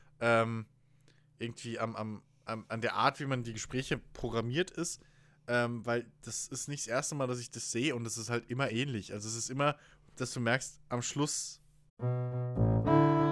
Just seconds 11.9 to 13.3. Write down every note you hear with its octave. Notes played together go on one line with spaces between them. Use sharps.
B2
A1
D3 E4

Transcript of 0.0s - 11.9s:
ähm, irgendwie am, am, am, an der Art, wie man die Gespräche programmiert ist, ähm, weil das ist nicht das erste Mal, dass ich das sehe und es ist halt immer ähnlich. Also es ist immer, dass du merkst, am Schluss